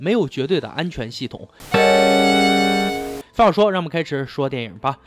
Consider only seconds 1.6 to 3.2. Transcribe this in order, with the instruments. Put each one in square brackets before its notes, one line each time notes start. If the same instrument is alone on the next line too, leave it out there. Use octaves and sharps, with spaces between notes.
[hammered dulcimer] C#3 [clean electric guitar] G3 C#4 A4 [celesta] A#4 D#5 [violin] F#5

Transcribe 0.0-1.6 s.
没有绝对的安全系统。